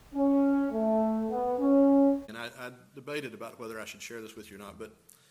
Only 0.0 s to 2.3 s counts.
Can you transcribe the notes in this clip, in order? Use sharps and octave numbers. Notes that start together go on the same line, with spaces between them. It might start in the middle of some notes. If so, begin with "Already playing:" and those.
C#4
A3
B3
C#4